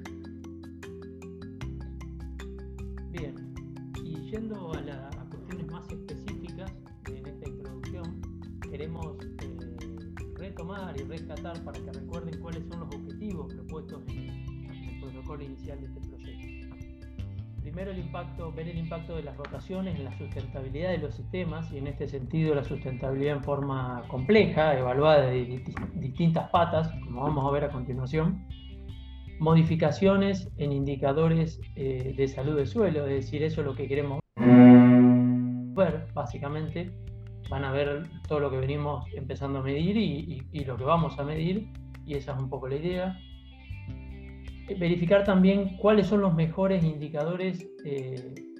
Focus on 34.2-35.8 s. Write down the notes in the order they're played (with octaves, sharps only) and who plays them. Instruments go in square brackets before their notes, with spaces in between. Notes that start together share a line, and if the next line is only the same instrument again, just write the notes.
[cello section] B2